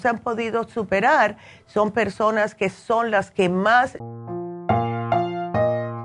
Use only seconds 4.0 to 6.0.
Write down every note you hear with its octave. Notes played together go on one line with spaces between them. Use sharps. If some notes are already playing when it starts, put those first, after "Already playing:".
Already playing: A#2
F3
A#2 F5
F3 F5
A#2 D#5